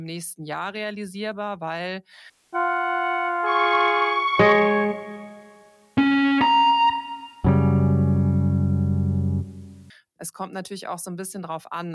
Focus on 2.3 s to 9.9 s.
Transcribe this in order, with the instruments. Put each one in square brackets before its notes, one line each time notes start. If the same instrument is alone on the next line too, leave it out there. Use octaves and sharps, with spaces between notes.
[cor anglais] F4 [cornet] F#5
[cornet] G#4 [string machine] C#6
[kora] G#3 [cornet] C#5
[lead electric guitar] C#4
A#5
[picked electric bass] F#2 C#3 G3